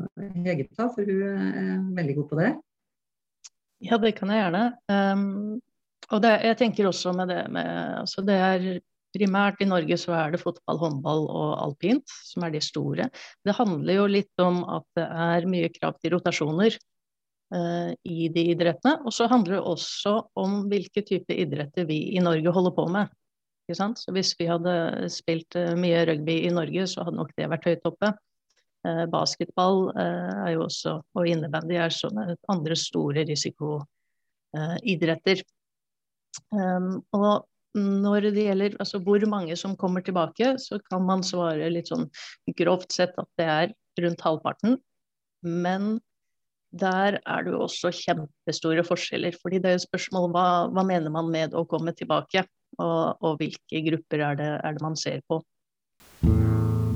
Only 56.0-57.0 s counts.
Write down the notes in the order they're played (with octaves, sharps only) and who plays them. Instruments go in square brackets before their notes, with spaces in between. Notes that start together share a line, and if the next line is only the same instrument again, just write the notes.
[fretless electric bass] E2 A2